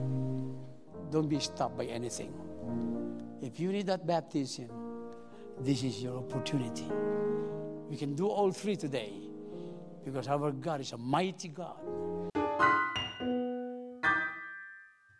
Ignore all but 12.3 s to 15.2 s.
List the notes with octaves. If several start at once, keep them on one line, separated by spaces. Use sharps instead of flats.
D4 G#4
C6 D#6 F6 F#6 B6
F7
B3
D6 D#6 G6 A6 B6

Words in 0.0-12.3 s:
Don't be stopped by anything. If you need that baptism, this is your opportunity. We can do all three today because our God is a mighty God.